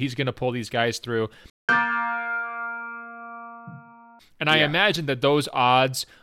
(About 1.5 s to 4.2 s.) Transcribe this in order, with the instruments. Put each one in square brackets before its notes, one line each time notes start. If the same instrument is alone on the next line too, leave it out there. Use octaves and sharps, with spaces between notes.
[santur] A#3 [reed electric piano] G6 A6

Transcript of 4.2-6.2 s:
And I Yeah. imagine that those odds